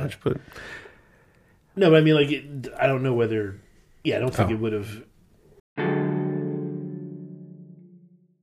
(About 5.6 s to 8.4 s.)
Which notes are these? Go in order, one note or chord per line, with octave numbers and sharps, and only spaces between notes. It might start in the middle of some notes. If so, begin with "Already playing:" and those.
D3 F3 F#3 G#3 A4